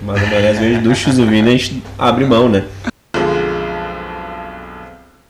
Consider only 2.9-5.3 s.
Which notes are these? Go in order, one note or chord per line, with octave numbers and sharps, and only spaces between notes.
B1 F2 D3 F3 G#3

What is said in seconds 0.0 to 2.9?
Mas a maionese verde do X-Vini a gente abre mão, né?